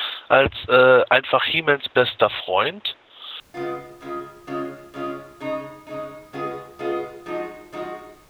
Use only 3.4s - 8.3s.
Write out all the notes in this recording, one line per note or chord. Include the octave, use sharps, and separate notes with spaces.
C#3 G#3 B3 F4
C#3 G#3 B3 F4
C#3 G#3 C#4 F4
C#3 G#3 C#4 F4
C#3 G#3 D#4
C#3 G#3 D#4
C#3 G#3 B3 F4 G#4
C#3 G#3 B3 F4 G#4
F3 G#3 D#4 F#4
F3 G#3 D#4 F#4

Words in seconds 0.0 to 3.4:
als äh, einfach He-Mans bester Freund,